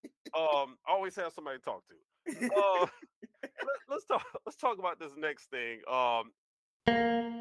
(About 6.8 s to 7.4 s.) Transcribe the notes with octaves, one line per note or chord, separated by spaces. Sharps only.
A#3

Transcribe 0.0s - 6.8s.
Um, always have somebody to talk to. Uh, let, us talk. Let's talk about this next thing. Um,